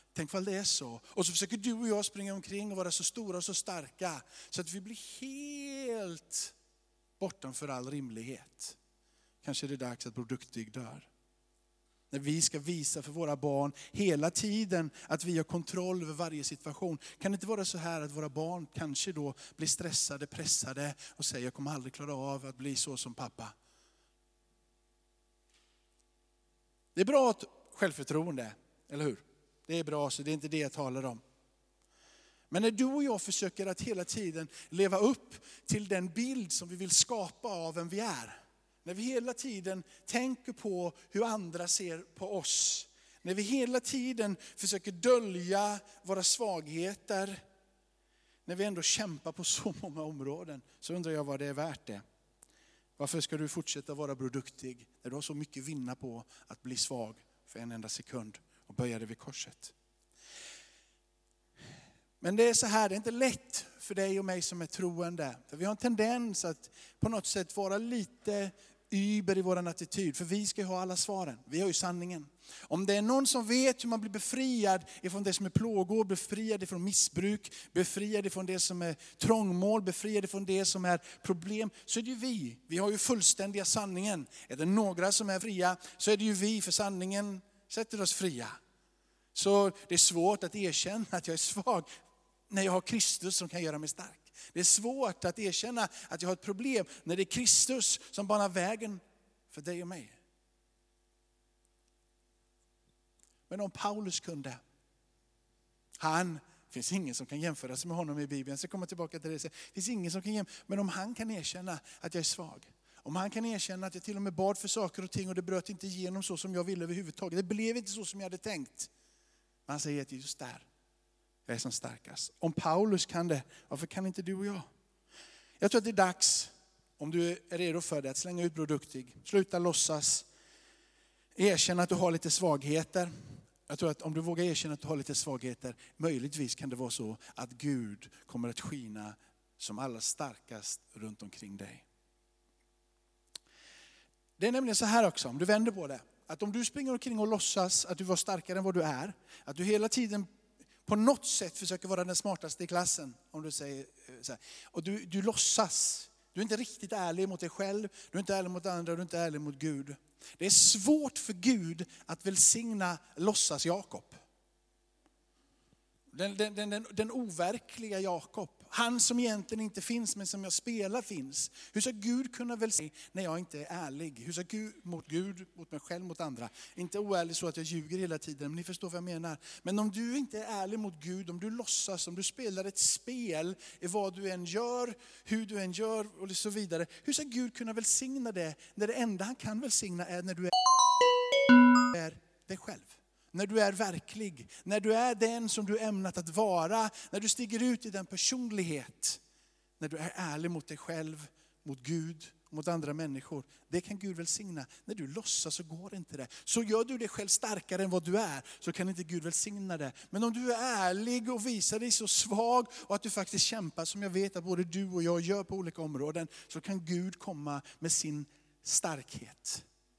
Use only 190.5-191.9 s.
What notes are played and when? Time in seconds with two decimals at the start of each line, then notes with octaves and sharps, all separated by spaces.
190.53 F#5
190.66 C6
190.79 B5
191.01 B4
191.32 C#5
191.49 B3
191.75 D#6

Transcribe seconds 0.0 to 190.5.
Tänk vad det är så. Och så försöker du och jag springa omkring och vara så stora och så starka så att vi blir helt bortanför all rimlighet. Kanske är det dags att Bror Duktig dör. När vi ska visa för våra barn hela tiden att vi har kontroll över varje situation. Kan det inte vara så här att våra barn kanske då blir stressade, pressade och säger jag kommer aldrig klara av att bli så som pappa. Det är bra att självförtroende, eller hur? Det är bra, så det är inte det jag talar om. Men när du och jag försöker att hela tiden leva upp till den bild som vi vill skapa av vem vi är, när vi hela tiden tänker på hur andra ser på oss. När vi hela tiden försöker dölja våra svagheter. När vi ändå kämpar på så många områden. Så undrar jag vad det är värt det. Varför ska du fortsätta vara produktig när du har så mycket vinna på att bli svag för en enda sekund och böja dig vid korset? Men det är så här, det är inte lätt för dig och mig som är troende. För vi har en tendens att på något sätt vara lite über i vår attityd, för vi ska ju ha alla svaren. Vi har ju sanningen. Om det är någon som vet hur man blir befriad ifrån det som är plågor, befriad ifrån missbruk, befriad ifrån det som är trångmål, befriad ifrån det som är problem, så är det ju vi. Vi har ju fullständiga sanningen. Är det några som är fria så är det ju vi, för sanningen sätter oss fria. Så det är svårt att erkänna att jag är svag när jag har Kristus som kan göra mig stark. Det är svårt att erkänna att jag har ett problem när det är Kristus som banar vägen för dig och mig. Men om Paulus kunde, han, det finns ingen som kan jämföra sig med honom i Bibeln, jag ska komma tillbaka till det. Det finns ingen som kan jämföra, men om han kan erkänna att jag är svag, om han kan erkänna att jag till och med bad för saker och ting och det bröt inte igenom så som jag ville överhuvudtaget. Det blev inte så som jag hade tänkt. Men han säger att just där, jag är som starkast. Om Paulus kan det, varför kan inte du och jag? Jag tror att det är dags, om du är redo för det, att slänga ut produktig. Sluta låtsas. Erkänna att du har lite svagheter. Jag tror att om du vågar erkänna att du har lite svagheter, möjligtvis kan det vara så att Gud kommer att skina som allra starkast runt omkring dig. Det är nämligen så här också, om du vänder på det, att om du springer omkring och låtsas att du var starkare än vad du är, att du hela tiden på något sätt försöker vara den smartaste i klassen. Om du säger eh, så här. Och du, du låtsas. Du är inte riktigt ärlig mot dig själv, du är inte ärlig mot andra, du är inte ärlig mot Gud. Det är svårt för Gud att välsigna låtsas Jakob. Den, den, den, den overkliga Jakob. Han som egentligen inte finns men som jag spelar finns. Hur ska Gud kunna välsigna när jag inte är ärlig? Hur ska Gud, mot Gud, mot mig själv, mot andra? Inte oärlig så att jag ljuger hela tiden, men ni förstår vad jag menar. Men om du inte är ärlig mot Gud, om du låtsas, om du spelar ett spel i vad du än gör, hur du än gör och så vidare. Hur ska Gud kunna välsigna det när det enda han kan välsigna är när du